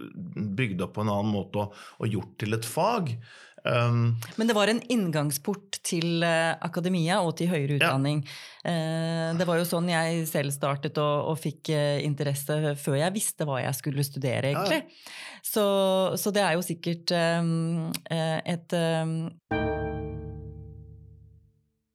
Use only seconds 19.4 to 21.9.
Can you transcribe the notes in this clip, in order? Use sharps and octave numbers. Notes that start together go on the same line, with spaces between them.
G#1 D2 A2 A3 D#4 G5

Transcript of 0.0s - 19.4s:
bygd opp på en annen måte og, og gjort til et fag. Um, Men det var en inngangsport til uh, akademia og til høyere utdanning. Ja. Uh, det var jo sånn jeg selv startet og, og fikk uh, interesse før jeg visste hva jeg skulle studere, egentlig. Ja. Så, så, det er jo sikkert um, et, um,